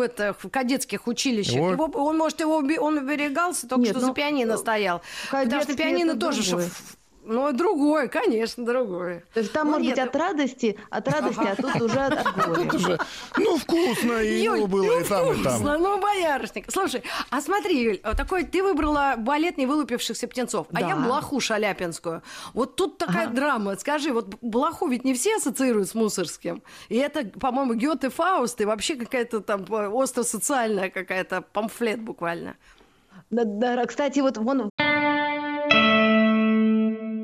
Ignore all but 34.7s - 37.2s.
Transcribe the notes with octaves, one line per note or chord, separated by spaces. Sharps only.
D4
A3 E5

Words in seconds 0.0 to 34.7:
в, это, в кадетских училищах. Ой. Его- он, может, его уби- он уберегался, только Нет, что ну, за пианино стоял. Потому что пианино тоже... другое. Ну, другое, конечно, другое. То есть там, Ну, может нет, быть, от радости, от радости, а тут уже от горя. Тут уже, ну, вкусно, и Юль, ему было ну, и там, и там. вкусно, ну, боярышник. Слушай, а смотри, Юль, вот такой ты выбрала балет невылупившихся птенцов, а я блоху шаляпинскую. Вот тут такая драма. Скажи, вот блоху ведь не все ассоциируют с мусорским. И это, по-моему, Гёте Фауст, и вообще какая-то там э, остро-социальная какая-то памфлет буквально. Кстати, вот он,